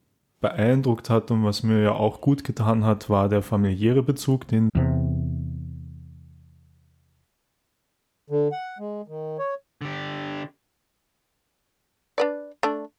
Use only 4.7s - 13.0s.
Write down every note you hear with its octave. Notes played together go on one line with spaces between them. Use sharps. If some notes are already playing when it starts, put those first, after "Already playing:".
E2 C3
D3
F#5
G#3
D#3
C#5
D3 G4
D4 B4 D5
A3 D4